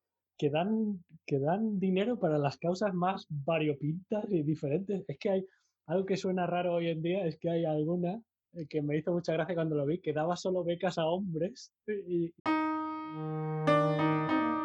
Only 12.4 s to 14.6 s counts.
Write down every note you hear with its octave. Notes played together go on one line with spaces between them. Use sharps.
D#4
D#3
D4
D#4
C4 D#4
A#3